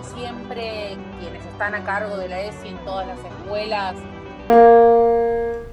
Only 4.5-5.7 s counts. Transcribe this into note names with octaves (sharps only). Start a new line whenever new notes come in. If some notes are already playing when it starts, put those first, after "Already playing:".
Already playing: A#3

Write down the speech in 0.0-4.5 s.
siempre quienes están a cargo de la ESI en todas las escuelas